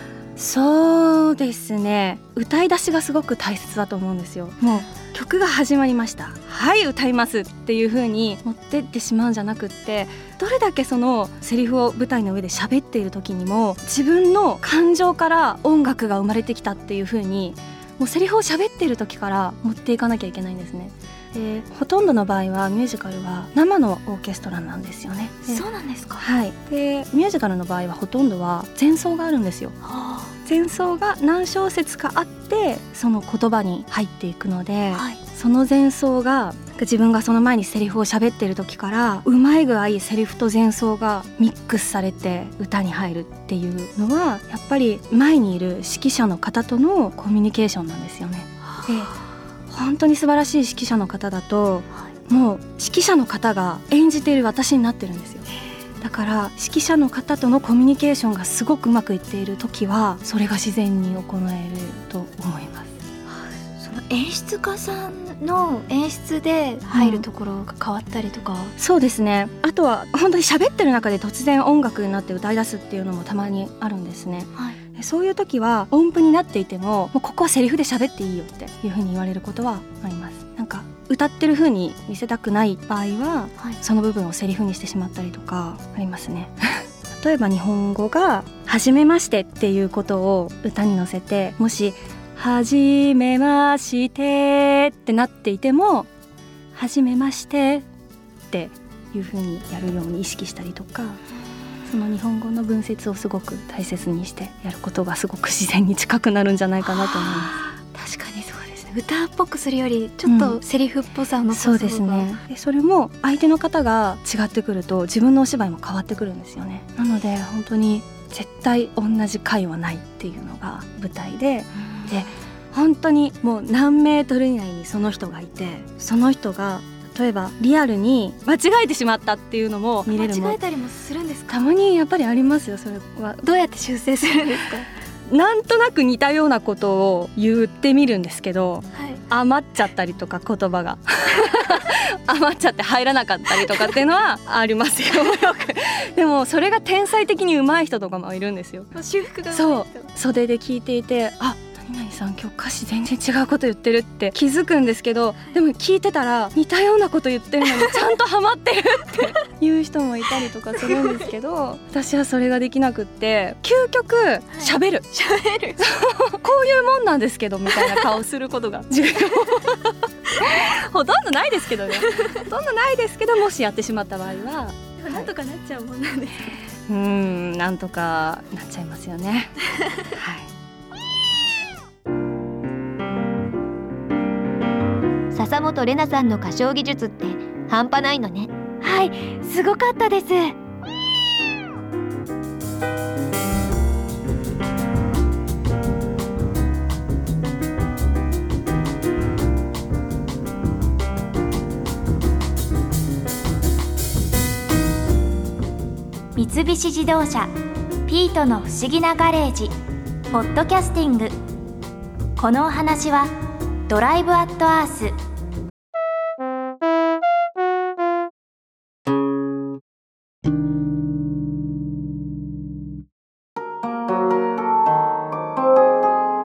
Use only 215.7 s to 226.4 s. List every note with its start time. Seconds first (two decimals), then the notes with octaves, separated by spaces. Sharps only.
215.94 E5
216.39 C4
216.82 E4
217.22 F5
217.57 F#4
217.98 F4
219.07 C#3
220.44 C2 D#3 D4
223.56 A#4
223.83 A#3
224.08 F#3
224.30 A#4
224.58 A4
224.86 D#3
225.32 D6
225.57 C4
225.76 G#4
226.03 G#4